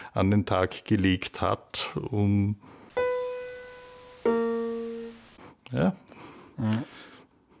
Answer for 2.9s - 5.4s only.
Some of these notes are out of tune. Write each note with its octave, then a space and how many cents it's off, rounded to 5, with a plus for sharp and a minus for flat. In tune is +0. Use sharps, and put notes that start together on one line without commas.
B4 +15
A#3 -20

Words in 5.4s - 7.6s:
ja, mhm.